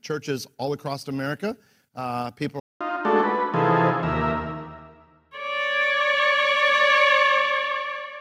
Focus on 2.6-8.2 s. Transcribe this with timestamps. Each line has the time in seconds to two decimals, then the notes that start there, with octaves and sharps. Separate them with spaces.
2.81 D#4 F4
3.05 G#3 A3 D4 F#4 A4
3.23 B4
3.54 C3 E3 F3 D#4 G#4 A4
4.03 D#2 A#4 E5
5.37 C#5 D5